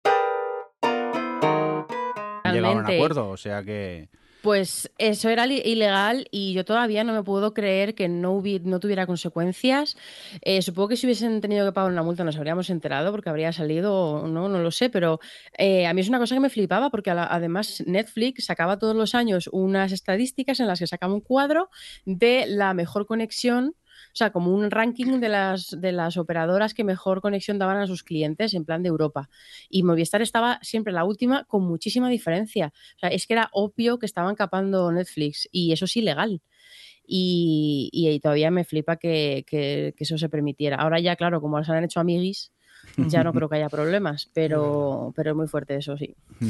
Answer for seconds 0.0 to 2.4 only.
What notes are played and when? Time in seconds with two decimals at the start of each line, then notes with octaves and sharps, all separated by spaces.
0.05 G#4 A#4 B4 D5 G5 A5
0.83 B3 F4 A#4 D5 A#5
1.13 B3 E4 C5
1.42 D#3 F#3 G#3 A#4
1.89 A#3 B4
2.16 G#3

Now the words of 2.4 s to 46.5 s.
han llegado a un acuerdo. O sea que... Pues eso era ilegal y yo todavía no me puedo creer que no, hubi no tuviera consecuencias. Eh, supongo que si hubiesen tenido que pagar una multa nos habríamos enterado porque habría salido, no, no lo sé, pero eh, a mí es una cosa que me flipaba porque además Netflix sacaba todos los años unas estadísticas en las que sacaba un cuadro de la mejor conexión o sea, como un ranking de las, de las operadoras que mejor conexión daban a sus clientes en plan de Europa. Y Movistar estaba siempre la última con muchísima diferencia. O sea, es que era obvio que estaban capando Netflix y eso es ilegal. Y, y, todavía me flipa que, que, que, eso se permitiera. Ahora ya, claro, como se han hecho amiguis, ya no creo que haya problemas, pero, pero es muy fuerte eso, sí.